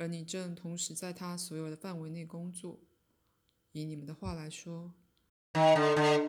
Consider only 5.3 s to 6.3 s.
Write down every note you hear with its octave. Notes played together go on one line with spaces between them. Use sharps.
D#3
D3
D3